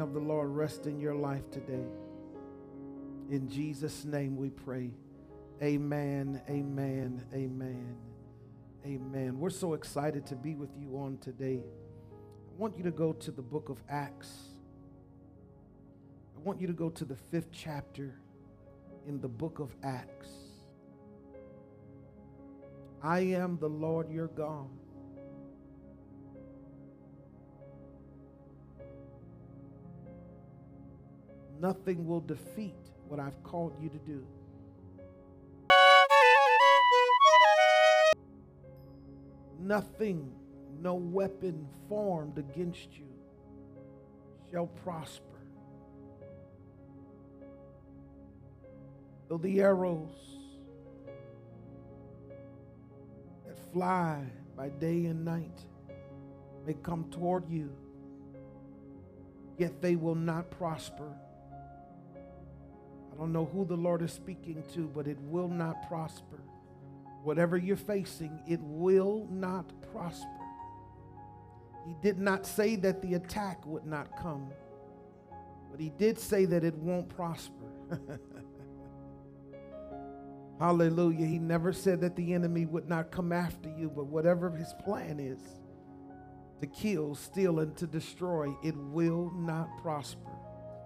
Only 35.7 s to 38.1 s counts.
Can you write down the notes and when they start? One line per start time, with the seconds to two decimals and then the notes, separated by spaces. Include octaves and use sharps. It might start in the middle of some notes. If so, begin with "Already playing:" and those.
Already playing: C#5 F#5
36.09 C#5 A5
36.22 B4
36.35 C#5 G#5
36.47 B4 A5
36.59 C#5 B5
36.91 B4
37.08 B5
37.20 C#6
37.25 D#5
37.32 B5
37.40 D#5 G#5
37.57 F#5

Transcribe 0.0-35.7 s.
of the Lord rest in your life today. In Jesus' name we pray. Amen, amen, amen, amen. We're so excited to be with you on today. I want you to go to the book of Acts. I want you to go to the fifth chapter in the book of Acts. I am the Lord your God. Nothing will defeat what I've called you to do.